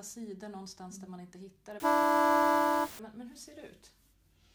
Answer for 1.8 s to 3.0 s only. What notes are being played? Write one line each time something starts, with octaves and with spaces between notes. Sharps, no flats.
D4 E4